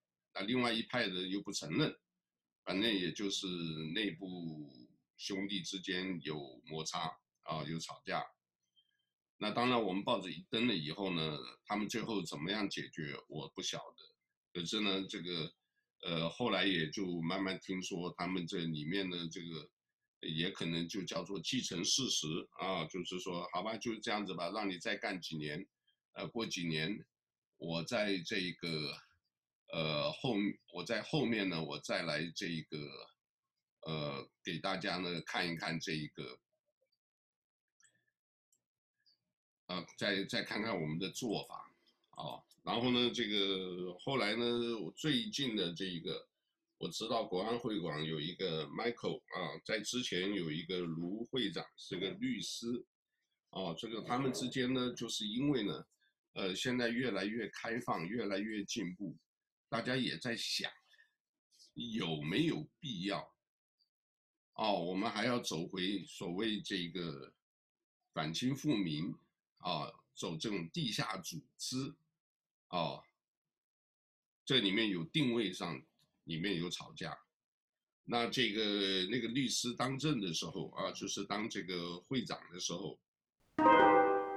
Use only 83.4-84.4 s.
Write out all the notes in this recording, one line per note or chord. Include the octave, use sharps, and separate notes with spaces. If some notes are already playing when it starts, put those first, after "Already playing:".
D#4
C5
B4
G4